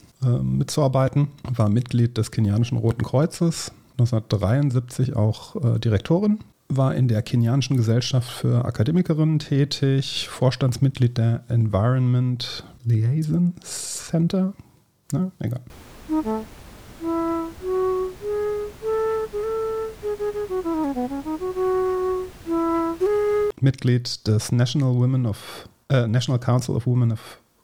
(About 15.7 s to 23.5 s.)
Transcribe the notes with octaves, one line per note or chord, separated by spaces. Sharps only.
D#4
A3
E4
F#4
G#4
A4
G#4
A4
G#4
G#4
G#4
F#4
E4
D#4
C#4
B3
C#4
D#4
F#4
F#4
E4
F#4
G#4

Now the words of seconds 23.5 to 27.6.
Mitglied des National Women of äh, National Council of Women of